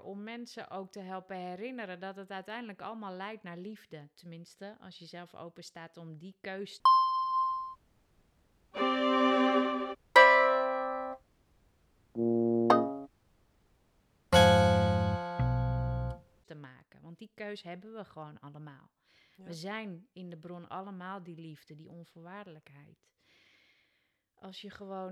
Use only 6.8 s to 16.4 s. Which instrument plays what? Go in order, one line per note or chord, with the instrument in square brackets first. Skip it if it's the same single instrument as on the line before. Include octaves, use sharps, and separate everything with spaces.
[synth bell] C6
[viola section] C4 G4 D5
[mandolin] C4 D5 E5 B5
[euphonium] A#2
[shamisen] C#3 D#5
[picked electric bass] F2 G#2 [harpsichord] F3 F#5 G#5
[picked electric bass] B1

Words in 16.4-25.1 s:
te maken. Want die keus hebben we gewoon allemaal. We zijn in de bron allemaal die liefde, die onvoorwaardelijkheid als je gewoon